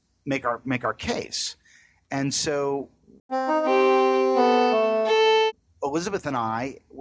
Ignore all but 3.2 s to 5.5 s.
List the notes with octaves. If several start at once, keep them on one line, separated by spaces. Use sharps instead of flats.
C4
D#4
C4 G4
B3 A4
A3
A4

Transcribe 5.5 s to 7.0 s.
Elizabeth and I,